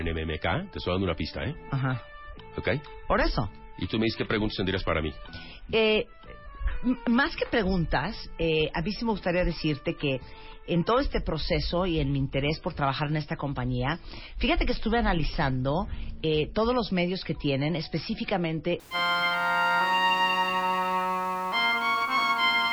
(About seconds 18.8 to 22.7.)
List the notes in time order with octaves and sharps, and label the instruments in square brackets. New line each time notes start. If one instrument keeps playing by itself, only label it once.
[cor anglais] F3 [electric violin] C6
[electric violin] A#5
[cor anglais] F#3
[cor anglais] A#3 [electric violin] C6
[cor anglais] A#3
[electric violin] C#6
[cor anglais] A#3
[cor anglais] C4 [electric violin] C#6
[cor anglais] A#3
[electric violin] C6